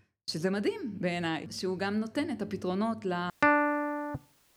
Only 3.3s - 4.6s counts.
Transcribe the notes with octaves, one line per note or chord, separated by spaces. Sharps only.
D4